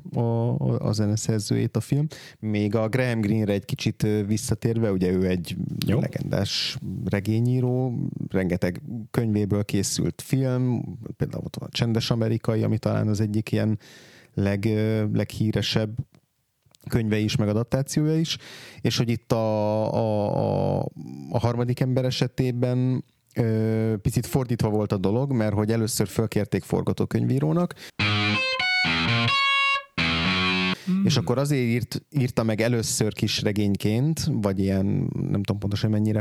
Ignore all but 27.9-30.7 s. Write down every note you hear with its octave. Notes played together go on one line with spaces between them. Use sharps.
G#2
C5
F#5
E2
A#2
C#5
E2
F#2